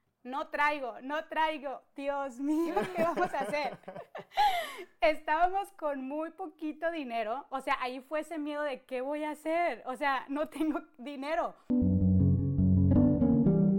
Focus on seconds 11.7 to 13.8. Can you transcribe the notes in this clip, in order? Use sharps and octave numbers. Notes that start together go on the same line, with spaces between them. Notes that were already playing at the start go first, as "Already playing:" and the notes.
Already playing: B3 D4
F#2
F#2
C#3
C#3
F#2
C#3
C#4
D3 B3 D4
E2
A#3 C#4
D3
E3 G3
D3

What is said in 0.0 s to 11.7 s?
No traigo, no traigo, Dios mío, ¿qué vamos a hacer? Estábamos con muy poquito dinero, o sea, ahí fue ese miedo de qué voy a hacer, o sea, no tengo dinero.